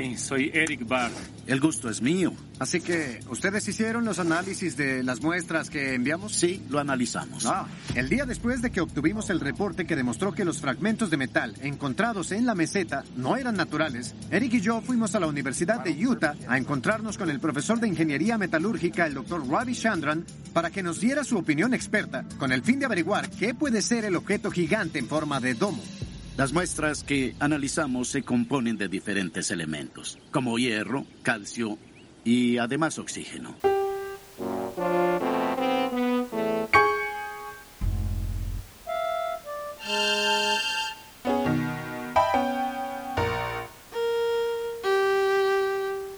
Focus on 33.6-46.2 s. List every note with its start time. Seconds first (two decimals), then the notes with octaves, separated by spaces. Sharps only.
33.64 G4
34.39 F#2 A#2
34.78 F3 D4 F4 C#5
35.21 F2 B2 A3 C4
35.57 B1 B3 C4
35.92 B3
36.33 E2 A2 A3
36.74 G#4 C#6 G6 C#7
37.81 F1 G#2
38.88 E5 F5
39.46 D5
39.84 G#3 A5 F6 G6
41.25 B3 C#4 G#4
41.44 B2 D#3
42.16 D#5 E5 G5 A5 B5
42.34 B3 C#4 G5
43.17 A#1 A#4
43.92 A#4
44.83 G4